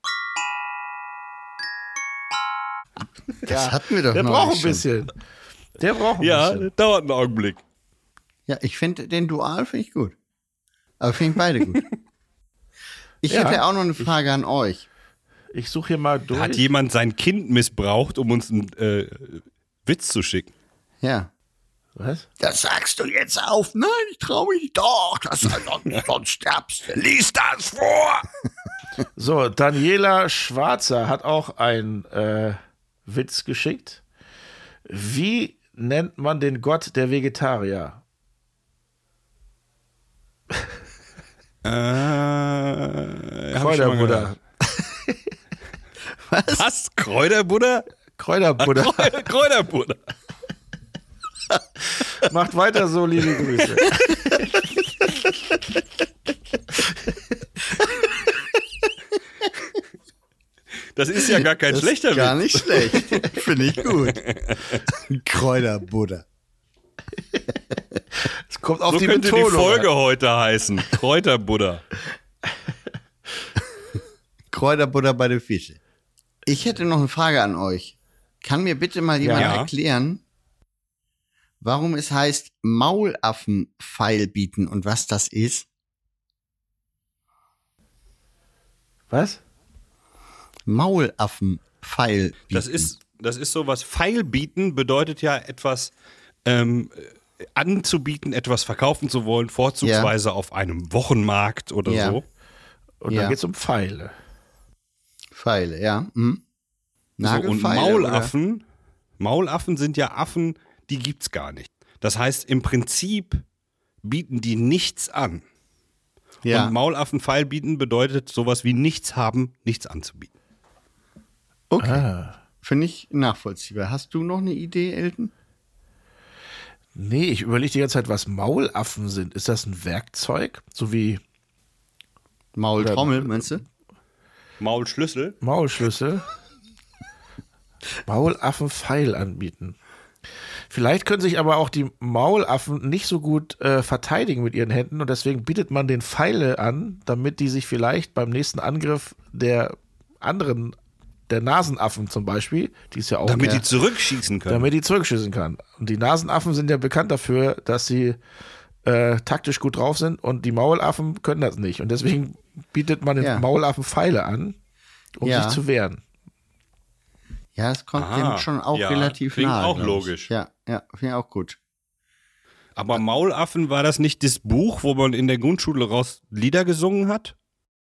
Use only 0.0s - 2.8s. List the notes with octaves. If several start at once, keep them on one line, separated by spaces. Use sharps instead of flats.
C#6 D6 F6 A#6 B6
G#5 B5 D#7 E7
G#6 A#6
C#6 C#7
G#5 A#5 C6 E6 F6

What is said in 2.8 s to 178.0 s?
Das hatten wir doch Der noch braucht ein schon. bisschen. Der braucht ein Ja, bisschen. dauert einen Augenblick. Ja, ich finde den Dual finde ich gut. Aber finde ich beide gut. Ich Ja. hätte auch noch eine Frage an euch. Ich suche hier mal durch. Hat jemand sein Kind missbraucht, um uns einen äh, Witz zu schicken? Ja. Was? Das sagst du jetzt auf. Nein, ich traue mich doch. Das sonst, sonst sterbst du. Lies das vor. So, Daniela Schwarzer hat auch einen äh, Witz geschickt. Wie nennt man den Gott der Vegetarier? Äh, Kräuterbuddha. gehört. Was? Kräuterbuddha? Kräuterbuddha. Kräu- Kräuterbuddha. Macht weiter so, liebe Grüße. Das ist ja gar kein schlechter Gar Witz. nicht schlecht. Finde ich gut. Kräuterbuddha. Es kommt auf So die könnte Betonung. die Folge heute heißen. Kräuterbuddha. Kräuterbutter bei den Fischen. Ich hätte noch eine Frage an euch. Kann mir bitte mal jemand Ja. erklären, warum es heißt Maulaffen-Pfeil bieten und was das ist? Was? Maulaffen-Pfeil bieten. Das ist, das ist sowas. Pfeil bieten bedeutet ja etwas ähm, äh, anzubieten, etwas verkaufen zu wollen, vorzugsweise auf einem Wochenmarkt oder Ja. so. Und Ja. dann geht's um Pfeile. Pfeile, ja. Hm? So, und Maulaffen, Maulaffen sind ja Affen, die gibt's gar nicht. Das heißt, im Prinzip bieten die nichts an. Oder? Ja. Und Maulaffen Pfeil bieten bedeutet sowas wie nichts haben, nichts anzubieten. Okay. Ah. Finde ich nachvollziehbar. Hast du noch eine Idee, Elton? Nee, ich überlege die ganze Zeit, was Maulaffen sind. Ist das ein Werkzeug? So wie Maultrommel, meinst du? Maulschlüssel? Maulschlüssel? Maulaffen Pfeil anbieten. Vielleicht können sich aber auch die Maulaffen nicht so gut äh, verteidigen mit ihren Händen und deswegen bietet man den Pfeile an, damit die sich vielleicht beim nächsten Angriff der anderen, der Nasenaffen zum Beispiel, die ist ja auch Damit ja, die zurückschießen können. damit die zurückschießen kann. Und die Nasenaffen sind ja bekannt dafür, dass sie äh, taktisch gut drauf sind und die Maulaffen können das nicht. Und deswegen bietet man den Ja. Maulaffen Pfeile an, um Ja. sich zu wehren. Ja, es kommt Ah, dem schon auch ja, relativ klingt nahe. auch ich. logisch. Ja, ja, finde ich auch gut. Aber Maulaffen, war das nicht das Buch, wo man in der Grundschule raus Lieder gesungen hat?